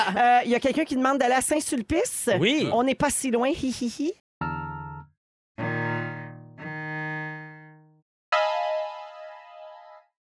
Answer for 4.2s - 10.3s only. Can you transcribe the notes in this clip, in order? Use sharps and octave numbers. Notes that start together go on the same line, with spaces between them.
E2 D3 A5 A#5 E6 F6
A#2 D#3
D#3
D#5 F5 G#5 A5 B5 E6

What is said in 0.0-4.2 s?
Euh, Il y a quelqu'un qui demande d'aller à Saint-Sulpice. Oui. On n'est pas si loin, hi, hi, hi.